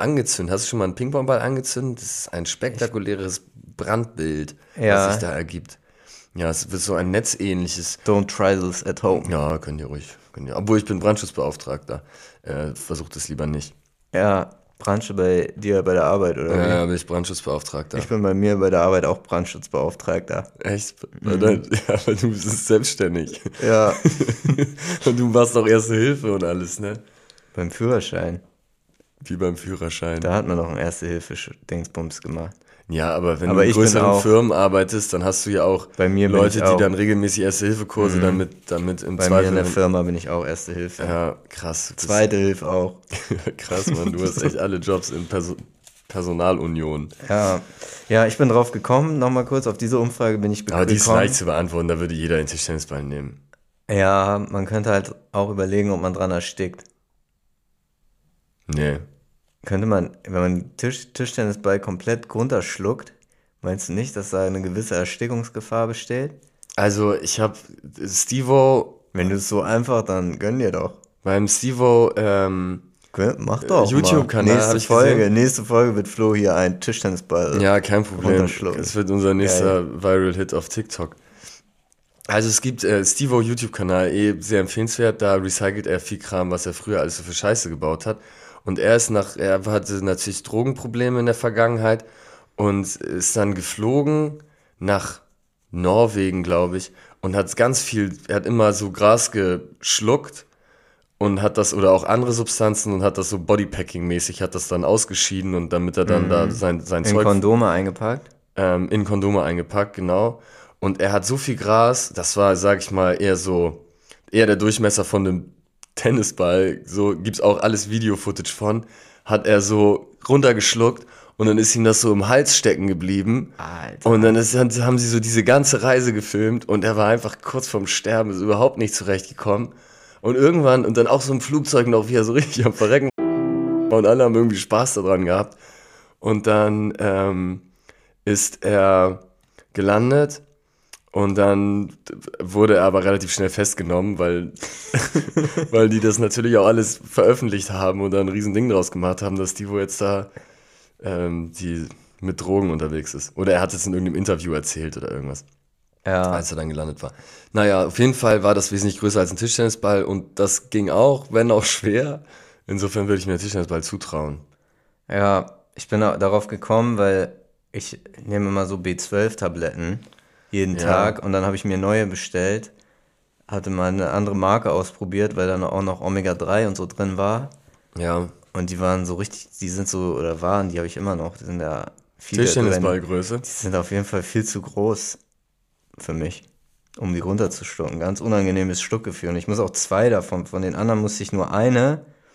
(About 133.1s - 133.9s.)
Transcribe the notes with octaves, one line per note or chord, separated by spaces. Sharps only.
E2 E4 G4
C3
E2
E4